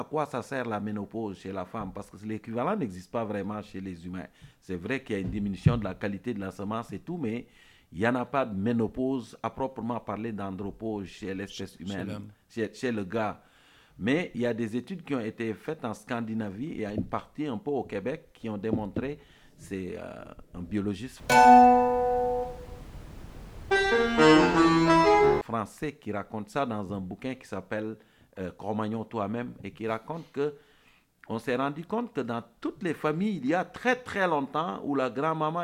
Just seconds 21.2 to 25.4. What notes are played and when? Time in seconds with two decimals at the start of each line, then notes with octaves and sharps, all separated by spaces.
21.30 B3 A5
23.71 G4
23.91 A#3
24.18 D#3
24.34 F2
24.54 E3
24.87 E4
25.03 G#4
25.21 D2